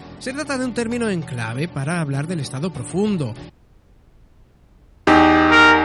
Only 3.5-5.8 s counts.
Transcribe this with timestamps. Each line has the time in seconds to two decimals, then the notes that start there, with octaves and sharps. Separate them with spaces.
5.07 E2 D#4 G4
5.51 A#4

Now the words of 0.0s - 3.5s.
Se trata de un término en clave para hablar del estado profundo,